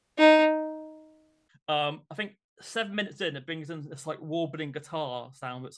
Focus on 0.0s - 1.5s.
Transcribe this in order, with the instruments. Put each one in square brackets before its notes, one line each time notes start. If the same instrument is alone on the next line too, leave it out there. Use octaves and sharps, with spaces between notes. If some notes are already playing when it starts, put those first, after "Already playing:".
[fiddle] D#4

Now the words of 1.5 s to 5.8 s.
um, I think seven minutes in, it brings in this like warbling guitar sound, which